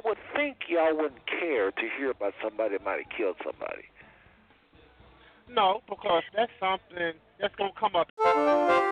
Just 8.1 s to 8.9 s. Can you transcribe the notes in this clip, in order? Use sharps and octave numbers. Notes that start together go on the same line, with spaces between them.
A4
C5 F5
D4
D5 G5
F4
G4 C5 F5